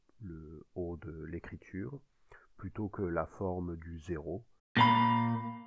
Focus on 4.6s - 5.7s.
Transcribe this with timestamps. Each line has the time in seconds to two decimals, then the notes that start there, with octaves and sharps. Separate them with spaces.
4.77 A#2 A#3 B5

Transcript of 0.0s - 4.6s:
le O de l'écriture, plutôt que la forme du 0,